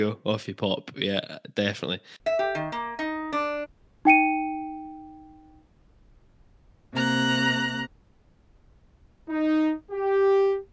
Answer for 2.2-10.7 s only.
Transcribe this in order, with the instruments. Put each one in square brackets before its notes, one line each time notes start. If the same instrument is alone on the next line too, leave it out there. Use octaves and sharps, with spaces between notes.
[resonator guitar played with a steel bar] E5
G4
D#3
A#3
D#4
D4
[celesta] D#4 G5 C#7 D#7
[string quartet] C3 A#3 A#5 F#6
[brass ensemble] D#4
G4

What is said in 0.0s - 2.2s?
go. Off you pop. Yeah, definitely.